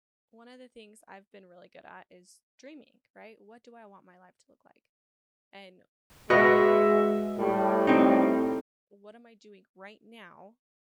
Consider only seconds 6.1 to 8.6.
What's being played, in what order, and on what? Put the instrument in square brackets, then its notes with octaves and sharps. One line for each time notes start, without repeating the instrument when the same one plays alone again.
[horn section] G#3 E5 [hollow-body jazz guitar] F#4 B4 D#5
[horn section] A2 G3
[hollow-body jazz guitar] C4 D#4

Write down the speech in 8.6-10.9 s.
what am I doing right now